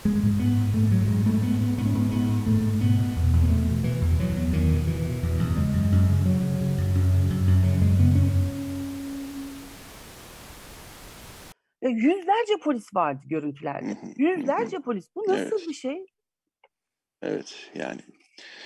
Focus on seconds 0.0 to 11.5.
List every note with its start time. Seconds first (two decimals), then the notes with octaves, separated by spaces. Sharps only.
0.05 G#2 G#3
0.23 G#2
0.39 G#2 B3
0.56 G#2
0.73 G#2 A3
0.91 G#2 F#3
1.08 G#2 G#3
1.25 G#2 A3
1.43 G#2 B3
1.60 G#2 B3
1.78 G#2 B3
1.86 C#4
1.94 G#2 B3
2.11 G#2 B3
2.29 G#2
2.46 G#2 A3
2.64 G#2
2.81 B2 B3
2.99 B2
3.16 E2
3.33 E2
3.43 B3
3.49 B2 A3
3.68 B2
3.84 B2 E3
4.02 E2
4.19 E2 F#3
4.37 E2
4.53 E2 D#3
4.71 B2
4.87 B2 E3
5.06 B2
5.23 E2
5.39 E2
5.56 C#3 G#3
5.74 F#2
5.92 F#2
6.09 C#3
6.26 C#3 F#3
6.43 C#3
6.61 C#3
6.78 F#2
6.95 F#2
7.13 C#3
7.30 F#2
7.47 F#2
7.63 C#3 F#3
7.81 F#2 G#3
7.99 C#3 B3
8.15 F#2 C#4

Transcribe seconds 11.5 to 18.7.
E, yüzlerce polis vardı görüntülerde. Yüzlerce polis. Bu nasıl evet. bir şey? Evet yani